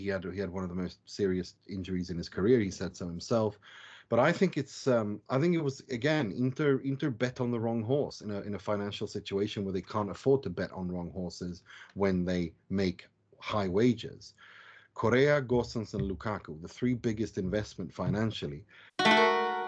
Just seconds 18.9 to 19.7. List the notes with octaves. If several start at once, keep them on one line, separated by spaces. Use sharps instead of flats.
F#4
A3
F#4
A#4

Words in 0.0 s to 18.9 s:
He had he had one of the most serious injuries in his career. He said so himself. But I think it's um, I think it was again Inter Inter bet on the wrong horse in a in a financial situation where they can't afford to bet on wrong horses when they make high wages. Correa, Gosens, and Lukaku, the three biggest investment financially,